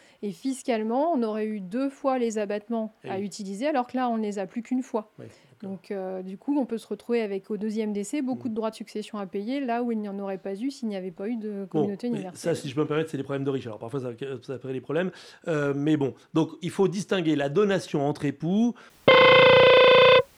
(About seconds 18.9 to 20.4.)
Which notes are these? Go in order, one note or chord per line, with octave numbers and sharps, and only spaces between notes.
B4 C5